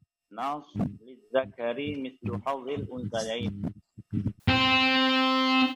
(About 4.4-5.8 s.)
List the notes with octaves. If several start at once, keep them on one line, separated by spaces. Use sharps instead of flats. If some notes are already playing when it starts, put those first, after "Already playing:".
C4